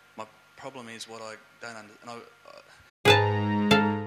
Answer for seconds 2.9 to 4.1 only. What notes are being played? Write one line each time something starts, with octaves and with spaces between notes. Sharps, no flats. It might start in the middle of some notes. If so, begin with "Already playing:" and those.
G#2 G#4 B4 A5 A#5
A4 F5